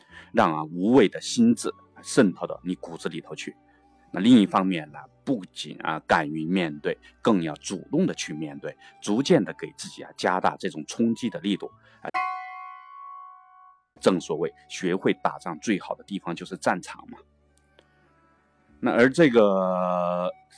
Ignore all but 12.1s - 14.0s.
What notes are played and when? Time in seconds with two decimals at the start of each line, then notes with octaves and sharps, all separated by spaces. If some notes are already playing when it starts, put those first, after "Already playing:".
12.14 F#5 C6 C#6 B6 C7 D#7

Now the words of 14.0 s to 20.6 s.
正所谓，学会打仗最好的地方就是战场嘛。那而这个